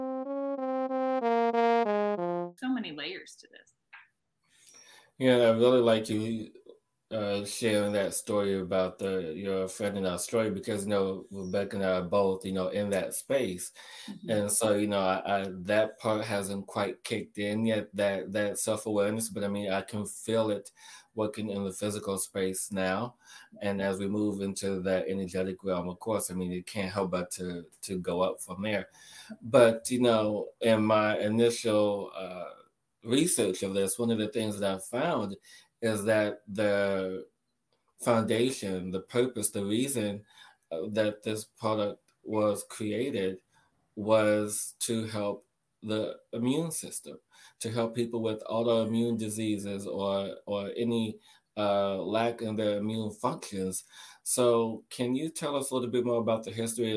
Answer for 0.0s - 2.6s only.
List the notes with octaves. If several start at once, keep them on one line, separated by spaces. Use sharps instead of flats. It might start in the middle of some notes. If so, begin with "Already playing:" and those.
Already playing: C4
C#4
C4
C4
A#3
A#3
G#3
F3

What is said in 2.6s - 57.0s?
so many layers to this yeah i really like you uh, sharing that story about the your friend in Australia because you know Rebecca and I are both you know in that space, mm-hmm. and so you know I, I, that part hasn't quite kicked in yet that that self awareness, but I mean I can feel it working in the physical space now, and as we move into that energetic realm, of course, I mean it can't help but to to go up from there, but you know in my initial. Uh, research of this, one of the things that I found is that the foundation, the purpose, the reason uh, that this product was created was to help the immune system, to help people with autoimmune diseases or or any uh, lack in their immune functions. So, can you tell us a little bit more about the history